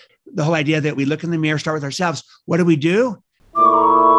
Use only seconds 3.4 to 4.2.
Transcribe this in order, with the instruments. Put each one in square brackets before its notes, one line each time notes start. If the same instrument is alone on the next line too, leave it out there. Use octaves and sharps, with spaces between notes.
[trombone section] A#2 A3 E4 [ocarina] D6
[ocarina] C#6
A#5
C#6